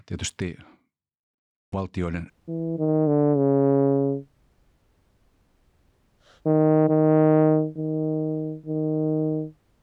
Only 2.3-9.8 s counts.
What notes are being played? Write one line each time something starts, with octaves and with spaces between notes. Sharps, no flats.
E3
D#3
D3
C#3
D#3
D#3
D#3
D#3